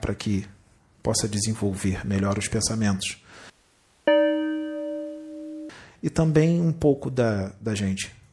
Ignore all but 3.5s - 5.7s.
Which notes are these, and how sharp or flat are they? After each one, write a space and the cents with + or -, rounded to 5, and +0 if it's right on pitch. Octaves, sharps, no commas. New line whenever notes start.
D#4 +0 D5 -5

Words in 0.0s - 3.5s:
para que possa desenvolver melhor os pensamentos.